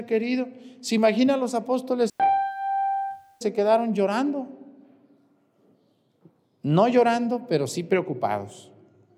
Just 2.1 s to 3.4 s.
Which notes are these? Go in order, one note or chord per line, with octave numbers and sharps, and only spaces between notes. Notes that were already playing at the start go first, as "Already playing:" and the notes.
G5